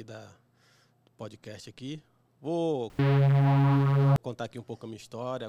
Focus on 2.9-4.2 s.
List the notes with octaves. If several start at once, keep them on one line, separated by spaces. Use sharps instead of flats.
C#3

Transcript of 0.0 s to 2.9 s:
da do podcast aqui. Vou